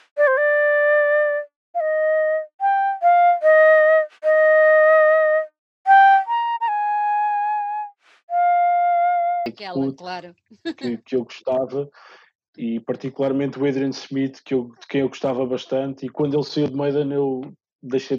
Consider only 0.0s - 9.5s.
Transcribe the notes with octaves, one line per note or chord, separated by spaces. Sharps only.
D5
C5
D5
F5
D#5
G5
F5
D#5
D#5
G5
A#5
A#5
G#5
F5